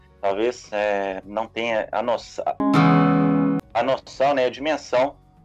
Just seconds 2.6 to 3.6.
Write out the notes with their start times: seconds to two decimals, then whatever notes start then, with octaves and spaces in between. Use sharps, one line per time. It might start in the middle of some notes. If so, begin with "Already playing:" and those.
Already playing: G#3 C#4
2.73 E2 C#3 E3